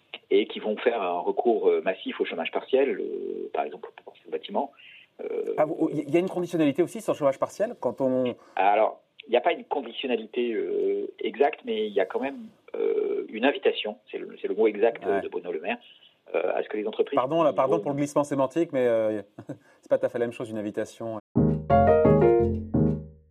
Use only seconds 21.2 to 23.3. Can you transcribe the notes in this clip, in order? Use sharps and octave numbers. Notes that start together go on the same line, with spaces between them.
D#2 D#3 G#3
F1 C#5 F5
A#4 D#5
D#2 D#3 G#3 G#4 C#5
F4 A#4
F1
D#2 D#3 G#3